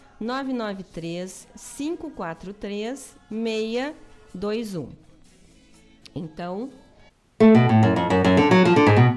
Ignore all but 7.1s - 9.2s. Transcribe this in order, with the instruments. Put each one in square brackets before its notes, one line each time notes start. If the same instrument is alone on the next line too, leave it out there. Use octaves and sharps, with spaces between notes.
[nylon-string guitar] A3
B2
A2
F#2
F2
F#2
F#2
D3
F#3
F3
D3
G#2
B2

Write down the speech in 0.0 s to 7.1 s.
993 543 621. Então,